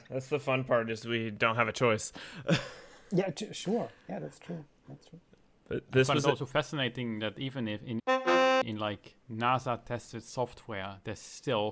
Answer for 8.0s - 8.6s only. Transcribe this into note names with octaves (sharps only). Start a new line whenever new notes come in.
C4
F3 C4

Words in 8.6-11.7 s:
in like NASA tested software, there's still